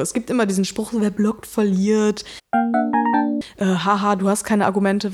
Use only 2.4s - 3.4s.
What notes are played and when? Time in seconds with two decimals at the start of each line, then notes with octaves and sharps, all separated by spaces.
2.53 A#3 F5 G5
2.74 D4 E5 F#5
2.93 A#3 G#5 A#5
3.05 A#5
3.13 D4 G5 A5